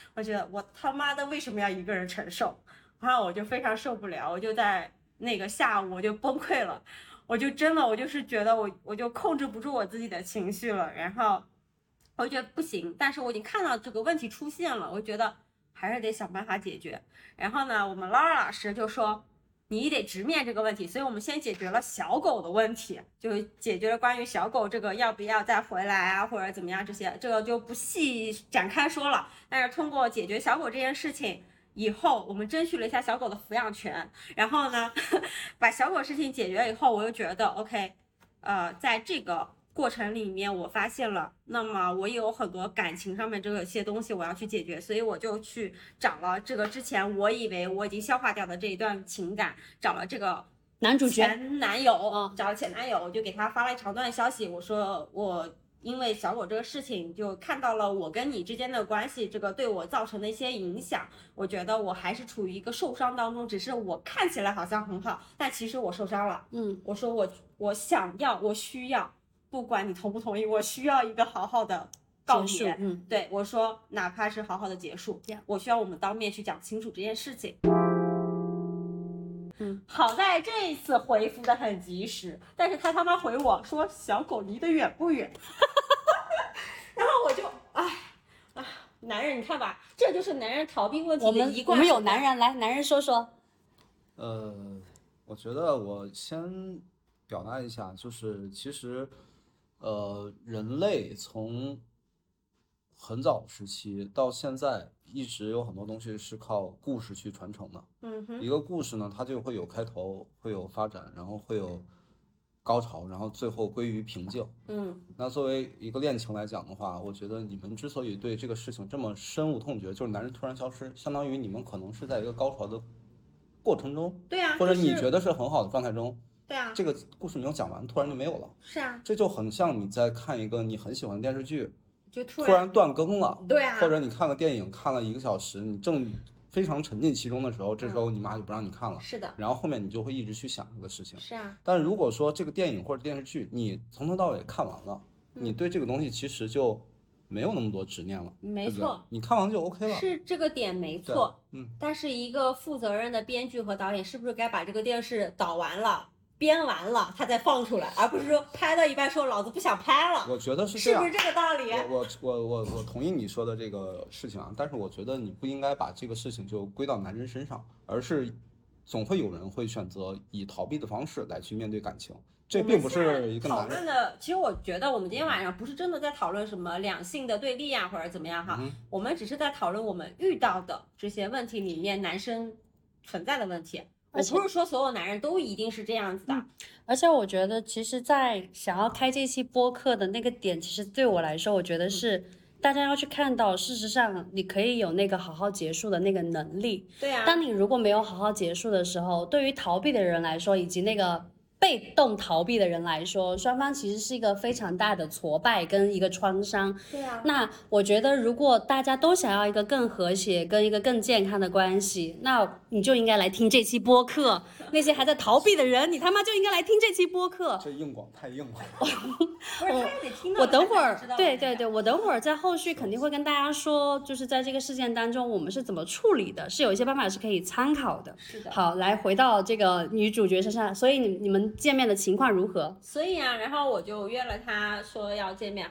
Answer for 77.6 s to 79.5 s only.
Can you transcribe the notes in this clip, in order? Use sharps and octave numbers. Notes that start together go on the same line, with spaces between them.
F3 E4 F4 G4 G#4